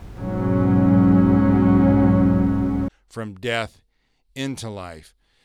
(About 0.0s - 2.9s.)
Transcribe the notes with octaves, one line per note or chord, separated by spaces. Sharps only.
B1 G#2 F#3 C#4